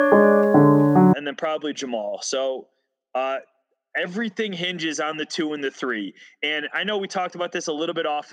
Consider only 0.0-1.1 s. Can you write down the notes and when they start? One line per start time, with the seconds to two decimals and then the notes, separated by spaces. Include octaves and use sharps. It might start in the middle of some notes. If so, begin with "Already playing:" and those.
Already playing: D4 C#5
0.12 G#3
0.54 D3
0.95 F#3